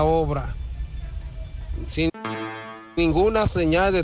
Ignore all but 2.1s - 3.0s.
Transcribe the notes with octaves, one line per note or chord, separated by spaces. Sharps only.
A3
A2
A2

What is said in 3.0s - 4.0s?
ninguna señal de